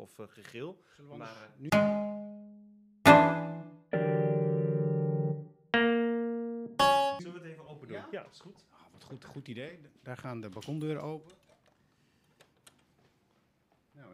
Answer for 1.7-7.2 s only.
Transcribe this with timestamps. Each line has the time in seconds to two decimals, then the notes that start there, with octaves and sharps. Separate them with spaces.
1.72 G#3
3.06 E3 D4 G#4 C5
3.93 D3 E3 F#3 G4 A#4 D5
5.74 A#3
6.80 C#4